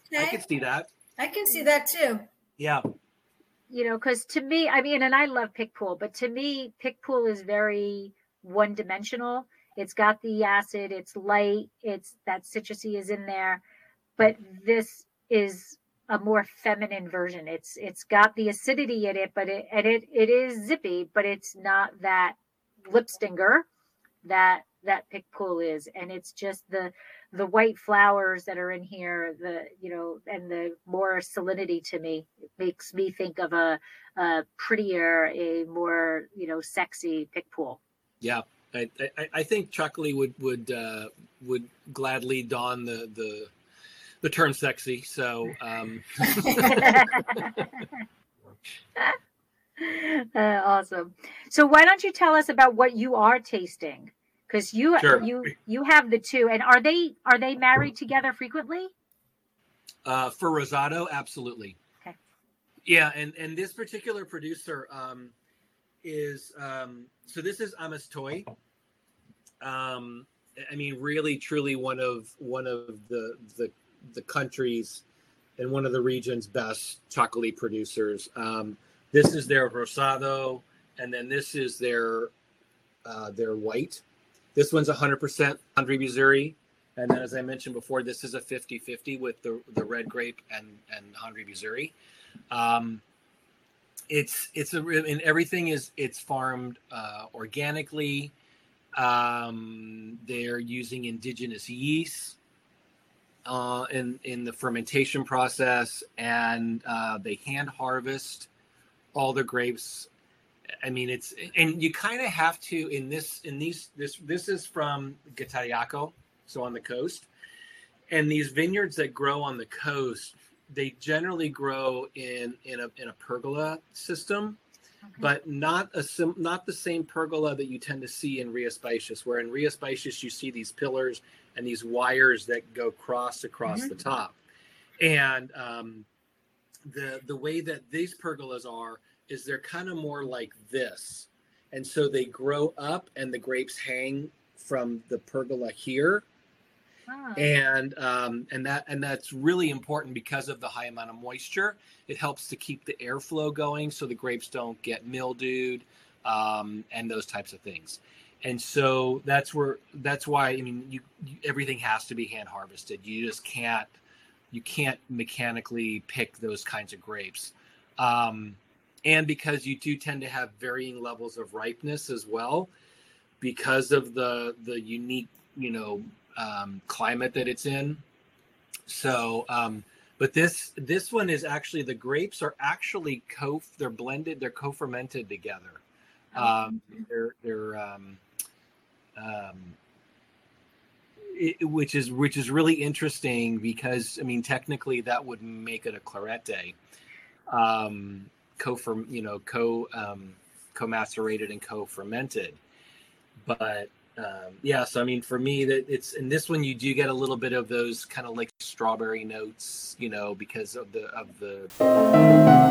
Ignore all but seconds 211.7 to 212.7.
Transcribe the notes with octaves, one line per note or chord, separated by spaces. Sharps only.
C4 D#5
A3
D#3 E5
C4
C3 F#5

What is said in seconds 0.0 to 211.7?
i can see that I can see that too. yeah You know, because to me, I mean, and I love Picpoul, but to me, Picpoul is very one dimensional. It's got the acid, it's light, it's that citrusy is in there, but this is a more feminine version. It's it's got the acidity in it, but it and it it is zippy, but it's not that lip stinger that that Picpoul is, and it's just the the white flowers that are in here, the you know, and the more salinity to me it makes me think of a, a prettier, a more you know, sexy Picpoul. Yeah, I, I, I think Txakoli would would uh, would gladly don the the the term sexy. So um, uh, awesome. So why don't you tell us about what you are tasting? Because you Sure. you you have the two, and are they are they married together frequently? uh, for Rosado, absolutely. Okay. Yeah, and and this particular producer um, is um, so this is Ameztoi. Um, I mean, really, truly one of one of the the the country's and one of the region's best Txakoli producers. Um, this is their Rosado, and then this is their uh, their white. This one's 100% Hondarrabi Zuri. And then, as I mentioned before, this is a 50 50 with the, the red grape and, and Hondarrabi Zuri. Um, it's it's a and everything is it's farmed uh, organically. Um, they're using indigenous yeast uh, in in the fermentation process, and uh, they hand harvest all the grapes. I mean, it's and you kind of have to in this in these this this is from Getariaco, so on the coast, and these vineyards that grow on the coast, they generally grow in in a in a pergola system but not a sim- not the same pergola that you tend to see in Rías Baixas, where in Rías Baixas you see these pillars and these wires that go cross across Mhm. the top. And um, the the way that these pergolas are is they're kind of more like this, and so they grow up and the grapes hang from the pergola here and um, and that and that's really important because of the high amount of moisture. It helps to keep the airflow going, so the grapes don't get mildewed um, and those types of things. And so that's where that's why I mean you, you everything has to be hand harvested. You just can't you can't mechanically pick those kinds of grapes. Um, and because you do tend to have varying levels of ripeness as well, because of the the unique you know um, climate that it's in. So, um, but this this one is actually the grapes are actually co they're blended they're co-fermented together. Um, they're they're um, um, it, which is which is really interesting because I mean technically that would make it a clarete, um, co you know co um, co macerated and co fermented, but um, yeah. So I mean for me that it's in this one you do get a little bit of those kind of like strawberry notes, you know, because of the of the